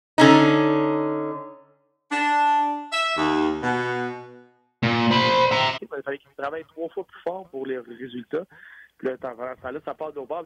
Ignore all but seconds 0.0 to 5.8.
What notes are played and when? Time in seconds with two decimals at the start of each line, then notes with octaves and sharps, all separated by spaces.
0.18 D3 C#4 D#4
2.11 D4
2.93 E5
3.16 D#2
3.63 B2
4.83 A#2
5.11 C5 B5
5.51 E5 A#5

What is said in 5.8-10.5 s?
il fallait qu'il travaille trois fois plus fort pour les résultats. Puis là, ça, là, ça part d'au bord.